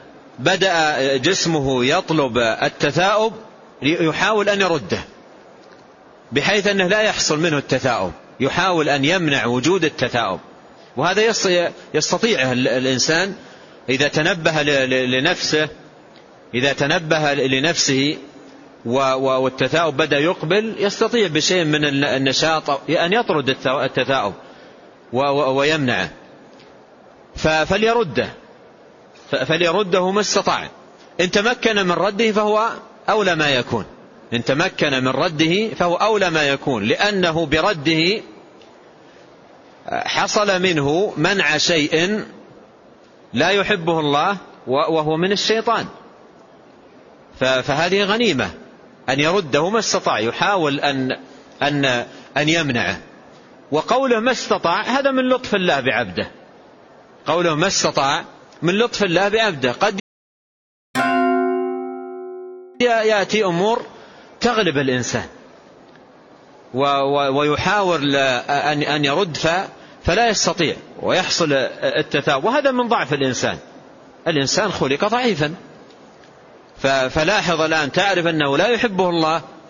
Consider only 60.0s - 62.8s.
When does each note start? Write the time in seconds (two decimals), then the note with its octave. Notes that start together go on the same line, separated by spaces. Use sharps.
60.95 C4 F#4 F5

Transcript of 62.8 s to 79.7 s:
يأتي أمور تغلب الإنسان. ويحاول أن يرد فلا يستطيع ويحصل التثاؤب وهذا من ضعف الإنسان. الإنسان خلق ضعيفا. فلاحظ الآن تعرف أنه لا يحبه الله